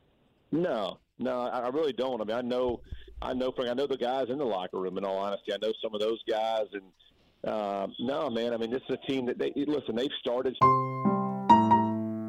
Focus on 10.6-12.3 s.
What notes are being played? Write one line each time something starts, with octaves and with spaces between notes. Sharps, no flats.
C3 C6
G3
A2 A#5
A#5